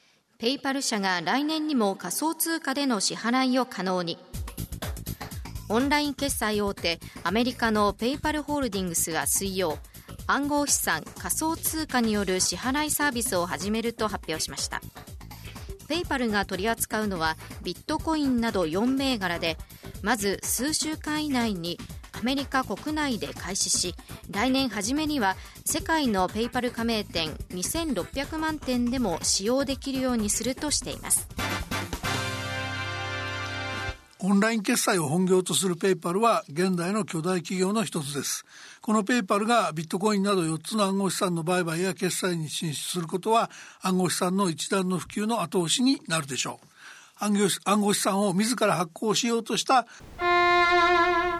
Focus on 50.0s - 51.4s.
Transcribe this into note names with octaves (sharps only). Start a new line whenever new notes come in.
F4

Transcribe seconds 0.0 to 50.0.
ペイパル社が来年にも仮想通貨での支払いを可能に。オンライン決済大手アメリカのペイパルホールディングスが水曜、暗号資産仮想通貨による支払いサービスを始めると発表しました。ペイパルが取り扱うのはビットコインなど4銘柄で まず数週間以内にアメリカ国内で開始し来年初めには 世界のペイパル加盟店2600万店でも使用できるようにするとしています。オンライン決済を本業とするペイパルは現代の巨大企業の一つです。このペイパルがビットコインなど4つの暗号資産の売買や決済に進出することは暗号資産の一段の普及の後押しになるでしょう。暗号資産を自ら発行しようとした